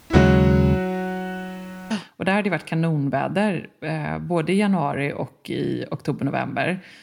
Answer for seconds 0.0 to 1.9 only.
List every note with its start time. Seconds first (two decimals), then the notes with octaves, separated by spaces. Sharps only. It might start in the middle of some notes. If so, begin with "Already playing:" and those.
0.10 E4
0.13 D#2 C#3 F#3 G#3 F#4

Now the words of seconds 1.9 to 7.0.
Och där har det varit kanonväder, eh, både i januari och i oktober-november.